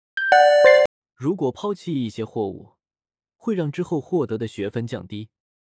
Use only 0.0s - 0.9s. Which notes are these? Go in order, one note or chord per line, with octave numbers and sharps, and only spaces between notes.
G6
D5 F#5
C5 A6 C7